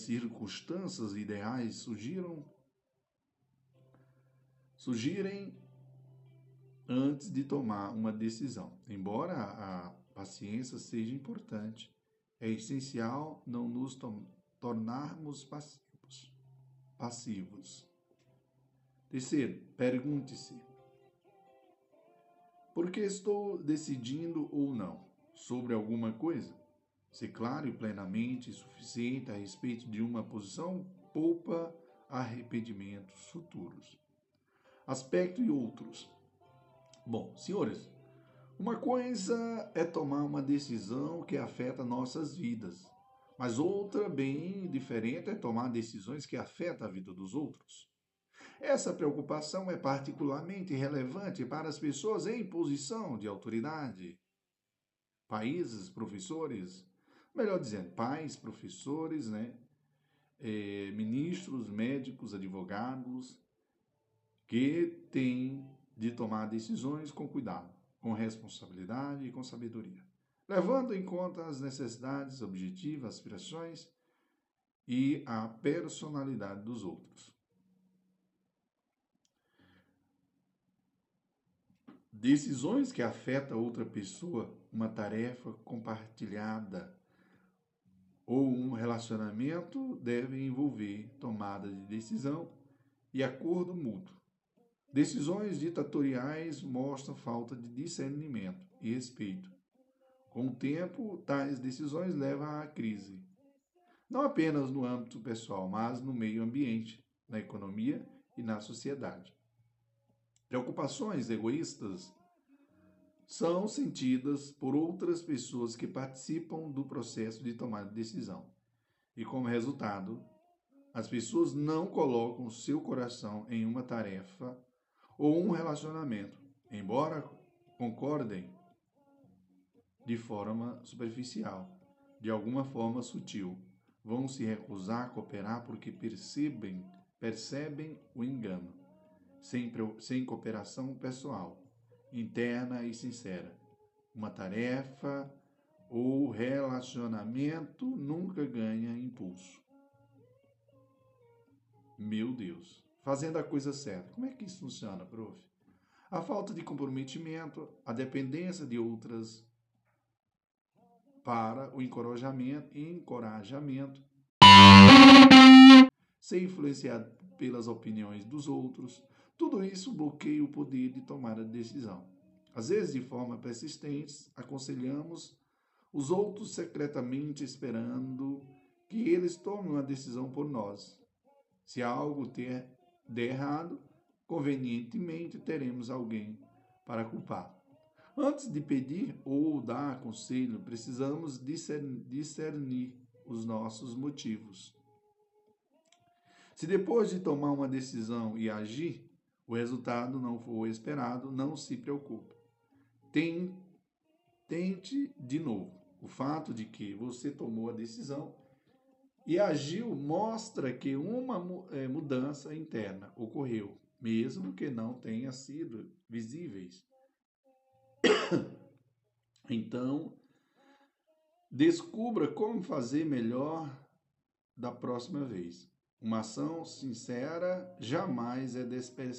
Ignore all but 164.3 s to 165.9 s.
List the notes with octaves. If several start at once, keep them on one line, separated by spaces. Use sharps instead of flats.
G2 B5
C4 C#4
C4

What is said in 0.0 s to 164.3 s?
circunstâncias ideais surgiram surgirem antes de tomar uma decisão. Embora a paciência seja importante, é essencial não nos tornarmos passivos. passivos. Terceiro, pergunte-se: por que estou decidindo ou não sobre alguma coisa? Ser claro e plenamente suficiente a respeito de uma posição poupa arrependimentos futuros aspecto e outros. Bom, senhores, uma coisa é tomar uma decisão que afeta nossas vidas, mas outra bem diferente é tomar decisões que afetam a vida dos outros. Essa preocupação é particularmente relevante para as pessoas em posição de autoridade. Países, professores, melhor dizendo, pais, professores, né? É, ministros, médicos, advogados, que tem de tomar decisões com cuidado, com responsabilidade e com sabedoria, levando em conta as necessidades objetivas, aspirações e a personalidade dos outros. Decisões que afetam outra pessoa, uma tarefa compartilhada ou um relacionamento devem envolver tomada de decisão e acordo mútuo Decisões ditatoriais mostram falta de discernimento e respeito, Com o tempo, tais decisões levam à crise. Não apenas no âmbito pessoal, mas no meio ambiente, na economia e na sociedade. Preocupações egoístas são sentidas por outras pessoas que participam do processo de tomar decisão. E como resultado, as pessoas não colocam seu coração em uma tarefa ou um relacionamento, embora concordem de forma superficial, de alguma forma sutil, vão se recusar a cooperar porque percebem, percebem o engano, sem, sem cooperação pessoal, interna e sincera. Uma tarefa ou relacionamento nunca ganha impulso. Meu Deus, fazendo a coisa certa. Como é que isso funciona, prof? A falta de comprometimento, a dependência de outras para o encorajamento, encorajamento,